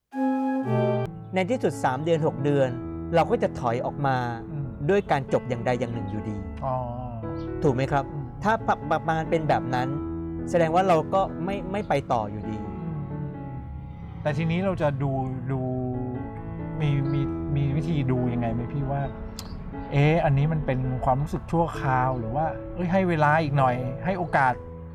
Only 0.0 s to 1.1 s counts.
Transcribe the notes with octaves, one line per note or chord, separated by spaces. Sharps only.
C4 G#5
B2 A3 G4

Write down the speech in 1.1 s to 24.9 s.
ในที่สุด 3 เดือน 6 เดือน เราก็จะถอยออกมาอืมด้วยการจบอย่างใดอย่างหนึ่งอยู่ดีอ๋อถูกไหมครับอืมถ้าประมาณเป็นแบบนั้นแสดงว่าเราก็ไม่ไม่ไปต่ออยู่ดีแต่ทีนี้เราจะดูดูมีมีมีวิธีดูยังไงไหมพี่ว่าเอ๊ะอันนี้มันเป็นความรู้สึกชั่วคราวหรือว่าเอ้ยให้เวลาอีกหน่อย ให้โอกาส